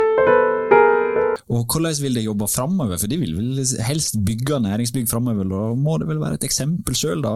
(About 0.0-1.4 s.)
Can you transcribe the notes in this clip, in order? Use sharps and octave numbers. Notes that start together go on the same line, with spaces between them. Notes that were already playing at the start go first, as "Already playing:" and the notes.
Already playing: A4
C5
A4 B4
G#4 A#4
A4 B4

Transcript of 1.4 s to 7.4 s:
Og hvordan vil de jobbe framover? For de vil vel helst bygge næringsbygg framover. Da må det vel være et eksempel sjøl